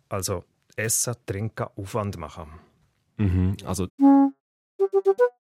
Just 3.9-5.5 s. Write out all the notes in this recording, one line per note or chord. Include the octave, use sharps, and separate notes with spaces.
C#4
G4
G4
G4
B4